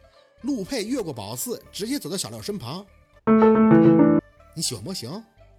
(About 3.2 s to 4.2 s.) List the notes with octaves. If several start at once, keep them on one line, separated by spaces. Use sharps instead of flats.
A3
A4
A3
E3
E3
D4